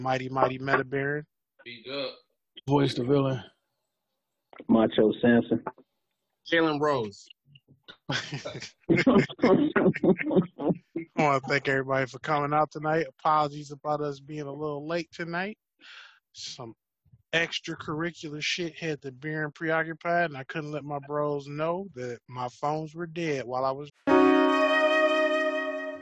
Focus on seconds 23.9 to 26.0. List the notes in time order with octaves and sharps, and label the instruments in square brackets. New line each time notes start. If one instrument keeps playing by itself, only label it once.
[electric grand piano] C#4 D#4 F#4 [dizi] D#5